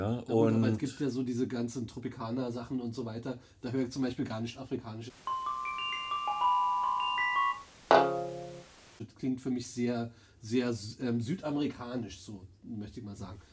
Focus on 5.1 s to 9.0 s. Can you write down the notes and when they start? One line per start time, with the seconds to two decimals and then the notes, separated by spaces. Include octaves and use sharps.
5.27 C6
5.46 D6
5.65 D7
5.78 F7
5.92 C7
6.11 D6
6.27 G#5
6.41 B5
6.84 C6
7.00 F7
7.18 B6
7.36 C#6
7.91 C#3 F3 F#3